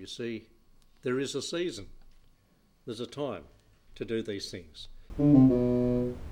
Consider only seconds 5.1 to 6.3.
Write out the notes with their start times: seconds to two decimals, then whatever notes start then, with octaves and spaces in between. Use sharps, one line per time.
5.19 D3
5.34 C3
5.49 B2